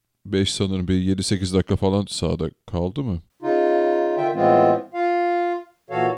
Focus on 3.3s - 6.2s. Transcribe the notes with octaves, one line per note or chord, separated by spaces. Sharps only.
C#3 D#4 F4
D3 D#3 F4 E5 G5
A2 E3 G#3 B3 C4 F4
F4 F5
A#2 E3 F#4 A4 C#5 F5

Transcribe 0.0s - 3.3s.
5 sanırım bir 7-8 dakika falan sahada kaldı mı?